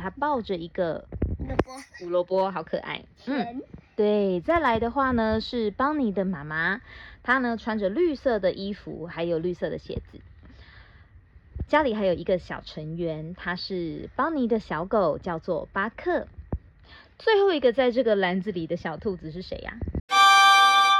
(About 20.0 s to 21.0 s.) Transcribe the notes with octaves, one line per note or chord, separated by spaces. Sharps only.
G5 D6